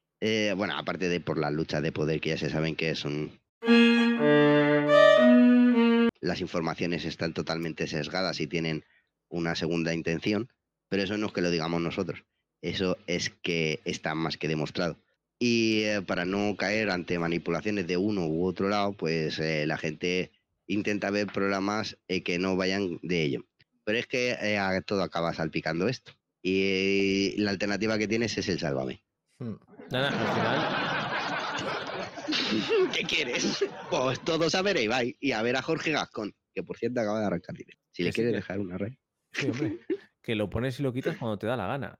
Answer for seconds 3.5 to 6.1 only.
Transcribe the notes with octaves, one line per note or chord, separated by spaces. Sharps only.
A#3 G#5
D3
D5 D#5
B3
A#3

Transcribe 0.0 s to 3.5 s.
eh, bueno, aparte de por las luchas de poder que ya se saben que son